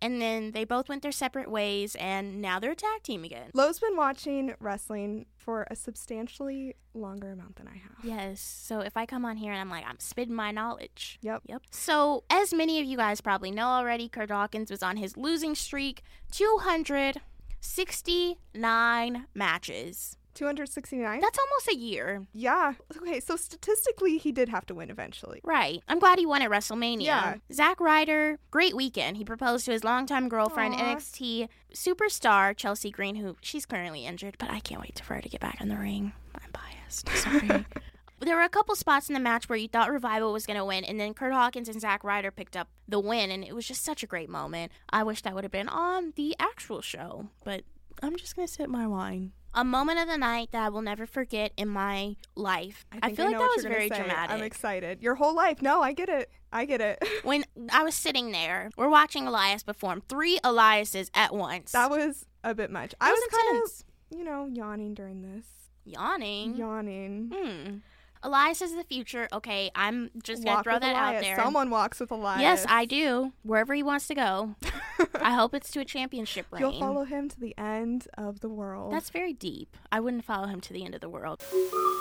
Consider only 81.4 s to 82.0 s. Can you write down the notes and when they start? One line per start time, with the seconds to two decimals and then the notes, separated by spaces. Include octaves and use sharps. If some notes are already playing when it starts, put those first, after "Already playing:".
Already playing: C#5
81.52 F#4
81.73 A4 E6
81.85 D6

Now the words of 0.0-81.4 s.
And then they both went their separate ways, and now they're a tag team again. Lo's been watching wrestling for a substantially longer amount than I have. Yes. So if I come on here and I'm like, I'm spitting my knowledge. Yep. Yep. So, as many of you guys probably know already, Curt Hawkins was on his losing streak 269 matches. 269? That's almost a year. Yeah. Okay, so statistically, he did have to win eventually. Right. I'm glad he won at WrestleMania. Yeah. Zack Ryder, great weekend. He proposed to his longtime girlfriend, Aw. NXT superstar Chelsea Green, who she's currently injured, but I can't wait for her to get back in the ring. I'm biased. Sorry. there were a couple spots in the match where you thought Revival was going to win, and then Curt Hawkins and Zack Ryder picked up the win, and it was just such a great moment. I wish that would have been on the actual show, but I'm just going to sip my wine. A moment of the night that I will never forget in my life. I, think feel like know that was very say. dramatic. I'm excited. Your whole life. No, I get it. I get it. when I was sitting there, we're watching Elias perform three Eliases at once. that was a bit much. I That was kind of, you know, yawning during this. yawning. Yawning. Hmm. Elias is the future. Okay, I'm just gonna throw that out there. Someone walks with Elias. Yes, I do. Wherever he wants to go. I hope it's to a championship reign. You'll follow him to the end of the world. That's very deep. I wouldn't follow him to the end of the world.